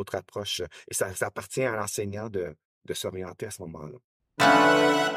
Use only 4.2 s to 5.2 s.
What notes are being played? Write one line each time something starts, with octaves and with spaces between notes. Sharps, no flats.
D3 F3 A3 C#4 B4 E5 F#5 F#6